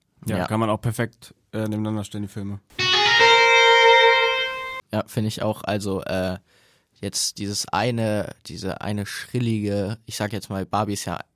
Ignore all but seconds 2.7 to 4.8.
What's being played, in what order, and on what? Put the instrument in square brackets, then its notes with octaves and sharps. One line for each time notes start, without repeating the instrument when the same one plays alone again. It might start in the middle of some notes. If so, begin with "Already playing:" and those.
[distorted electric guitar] F#4
G#4
A#4
[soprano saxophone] A#4 [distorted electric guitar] C5